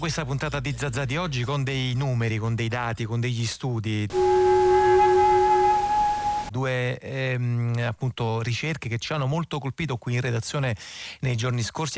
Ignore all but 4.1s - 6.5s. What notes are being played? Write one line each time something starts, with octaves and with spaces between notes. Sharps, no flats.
F#4 G#5